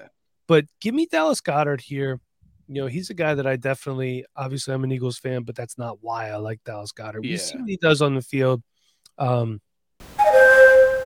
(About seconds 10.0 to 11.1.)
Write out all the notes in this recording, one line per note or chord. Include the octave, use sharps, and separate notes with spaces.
G#5
D#5
C5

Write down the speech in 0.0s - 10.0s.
yeah. But give me Dallas Goedert here. You know, he's a guy that I definitely, obviously, I'm an Eagles fan, but that's not why I like Dallas Goedert. We see what he does on the field. Um,